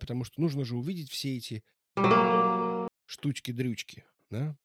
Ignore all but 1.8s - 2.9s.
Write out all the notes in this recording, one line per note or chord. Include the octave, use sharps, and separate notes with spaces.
G3
F#3
A#3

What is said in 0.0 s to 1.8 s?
Потому что нужно же увидеть все эти